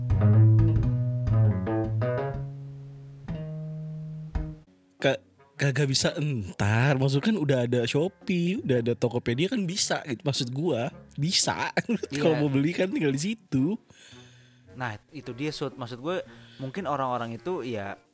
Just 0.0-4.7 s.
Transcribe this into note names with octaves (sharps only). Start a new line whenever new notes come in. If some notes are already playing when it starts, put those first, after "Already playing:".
Already playing: B2
F#2
G#2
A2
E3
D#3
C#3
B2
G#2
A2
G#2
F#2
A2
A2
B2
C#3
C#3
E3
D#3
D#3